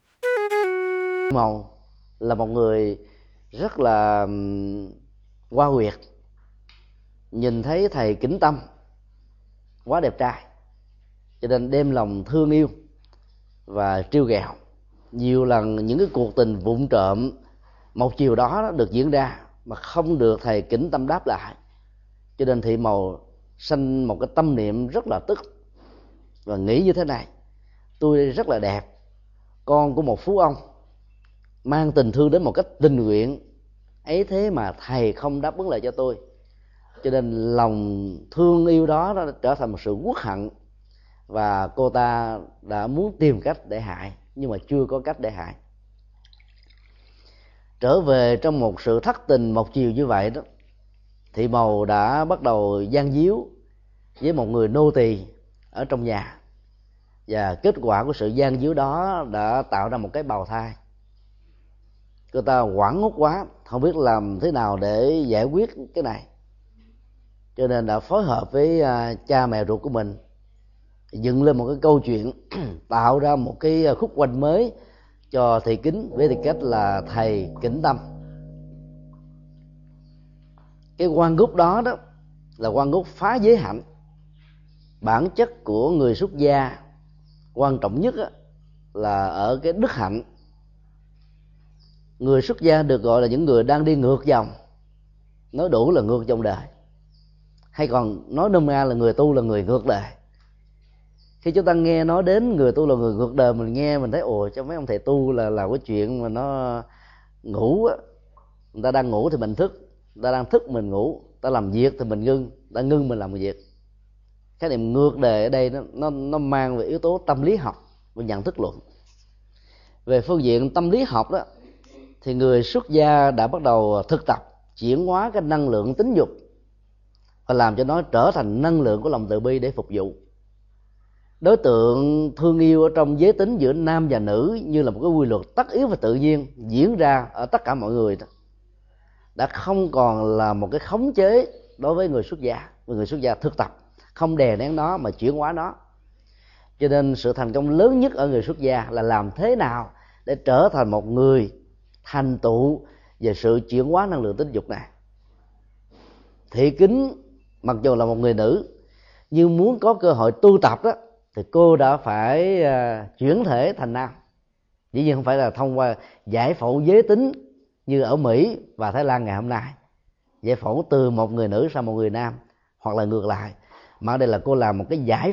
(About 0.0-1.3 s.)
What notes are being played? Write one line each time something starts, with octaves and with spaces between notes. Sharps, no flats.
B4
G#4
G#4
F#4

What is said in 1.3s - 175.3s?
màu là một người rất là hoa huyệt. Nhìn thấy thầy kính tâm quá đẹp trai, cho nên đem lòng thương yêu và trêu ghẹo. Nhiều lần những cái cuộc tình vụng trộm, một chiều đó được diễn ra mà không được thầy kính tâm đáp lại. Cho nên thị màu sanh một cái tâm niệm rất là tức và nghĩ như thế này. Tôi rất là đẹp, con của một phú ông, mang tình thương đến một cách tình nguyện. Ấy thế mà thầy không đáp ứng lại cho tôi. Cho nên lòng thương yêu đó nó trở thành một sự quốc hận và cô ta đã muốn tìm cách để hại, nhưng mà chưa có cách để hại. Trở về trong một sự thất tình một chiều như vậy đó thị màu đã bắt đầu gian díu với một người nô tỳ ở trong nhà. Và kết quả của sự gian díu đó đã tạo ra một cái bào thai. Cô ta hoảng hốt quá, không biết làm thế nào để giải quyết cái này. Cho nên đã phối hợp với à, cha mẹ ruột của mình dựng lên một cái câu chuyện, tạo ra một cái à, khúc quanh mới cho thầy kính với tư cách là thầy kính tâm. Cái quan gốc đó đó là quan gốc phá giới hạnh. Bản chất của người xuất gia quan trọng nhất là ở cái đức hạnh. Người xuất gia được gọi là những người đang đi ngược dòng, nói đủ là ngược dòng đời. Hay còn nói nôm na là người tu là người ngược đời khi chúng ta nghe nói đến, người tu là người ngược đời, mình nghe, mình thấy, ồ, cho mấy ông thầy tu là là cái chuyện mà nó ngủ á. Người ta đang ngủ thì mình thức, người ta đang thức mình ngủ ta làm việc thì mình ngưng ta ngưng mình làm việc. Cái niệm ngược đời ở đây nó nó nó mang về yếu tố tâm lý học và nhận thức luận. Về phương diện tâm lý học đó, thì người xuất gia đã bắt đầu thực tập, chuyển hóa cái năng lượng tính dục và làm cho nó trở thành năng lượng của lòng từ bi để phục vụ đối tượng thương yêu ở trong giới tính giữa nam và nữ như là một cái quy luật tất yếu và tự nhiên diễn ra ở tất cả mọi người đã không còn là một cái khống chế đối với người xuất gia người xuất gia thực tập, không đè nén nó mà chuyển hóa nó. Cho nên sự thành công lớn nhất ở người xuất gia là làm thế nào để trở thành một người thành tựu về sự chuyển hóa năng lượng tính dục này. Thị kính, mặc dù là một người nữ, nhưng muốn có cơ hội tu tập đó thì cô đã phải uh, chuyển thể thành nam. Dĩ nhiên không phải là thông qua giải phẫu giới tính như ở mỹ và thái lan ngày hôm nay. Giải phẫu từ một người nữ sang một người nam hoặc là ngược lại. Mà đây là cô làm một cái giải